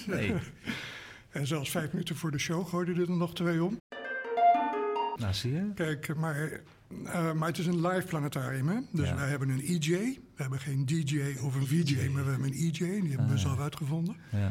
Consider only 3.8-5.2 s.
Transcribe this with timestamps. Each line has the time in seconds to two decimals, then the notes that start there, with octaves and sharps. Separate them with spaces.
3.92 D5
4.04 C5
4.24 A#4
4.37 F5
4.54 D4
4.73 G#4
4.96 A#5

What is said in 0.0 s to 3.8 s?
Nee. en zelfs vijf minuten voor de show gooide hij er nog twee om.